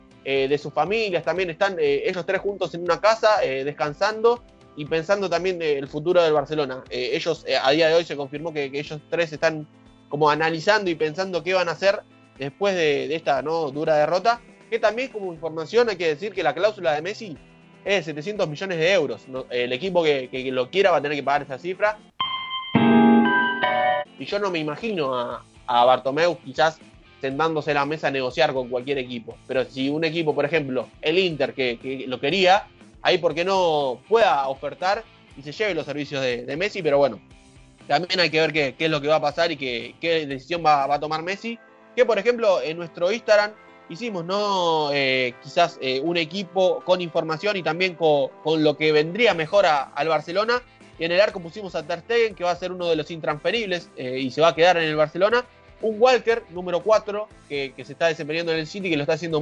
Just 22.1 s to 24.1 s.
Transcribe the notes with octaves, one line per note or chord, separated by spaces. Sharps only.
C6
A#3 C#4 E4 G4 G#4
B5 G6
D5 D#5 F#5 B5